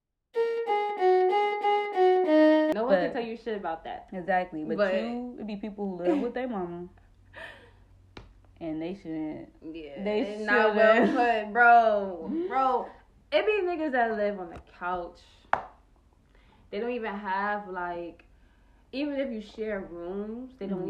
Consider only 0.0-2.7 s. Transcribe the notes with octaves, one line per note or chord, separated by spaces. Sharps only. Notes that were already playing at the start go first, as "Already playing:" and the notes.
A#4
G#4
F#4
G#4
G#4
F#4
D#4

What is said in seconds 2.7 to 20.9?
No one But- can tell you shit about that. Exactly. But, But- you, it'd be people who live with their mama, and they shouldn't. Yeah. They They not well put, bro. Bro. It be niggas that live on the couch. They don't even have like even if you share rooms, they don't Mhm.